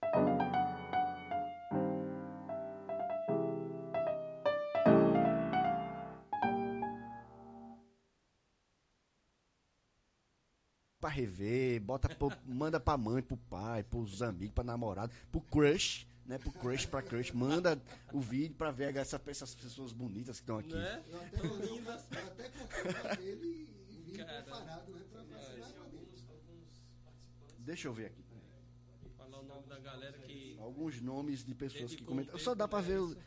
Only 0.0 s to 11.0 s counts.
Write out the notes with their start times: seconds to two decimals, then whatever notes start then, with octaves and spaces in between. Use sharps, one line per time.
0.03 E5
0.13 F2 C#3 F#3 B3 D4 D#5
0.27 F5
0.40 G5
0.54 F#5
0.93 F#5
1.31 F5
1.71 G2 D#3 G3 C4
2.49 E5
2.89 E5
2.99 F5
3.10 E5
3.28 C3 E3 G#3 E5
3.94 E5
4.07 D#5
4.46 D5
4.75 E5
4.86 C2 C3 E3 A3 C#4 D#5
5.15 F5
5.25 E5
5.53 F#5
5.64 F5
6.33 G#5
6.42 C2 A#2 G3 G5
6.82 G#5